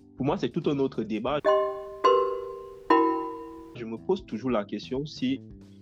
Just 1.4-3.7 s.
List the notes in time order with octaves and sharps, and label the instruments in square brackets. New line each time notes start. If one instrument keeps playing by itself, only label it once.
[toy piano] G4 D#5 G5 C6
F#4 G4 A#4 B4 C6 E6
E4 F#4 A#4 G5 B5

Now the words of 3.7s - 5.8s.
Je me pose toujours la question si,